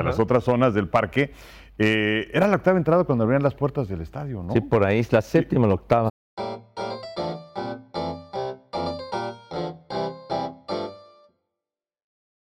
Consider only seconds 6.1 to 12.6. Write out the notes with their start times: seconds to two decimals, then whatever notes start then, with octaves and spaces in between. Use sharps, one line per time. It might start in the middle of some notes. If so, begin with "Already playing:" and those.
6.38 A2 G3 A#3
6.77 A2 G3 A#3 A#4
6.90 C5
7.03 E5
7.17 E2 D3 F3 A3 D5
7.56 C2 A#2 G3
7.95 F2 E3 A3 D5
8.33 C2 C3 G3
8.73 F2 E3 A#3 D5
8.86 D5
8.99 C5
9.12 A#2 G3 A#3 A#4
9.51 E2 D3 F3
9.91 C2 C3 E3 G3 C5
10.30 E2 C3 E3 G3
10.69 G2 F3 A3 D5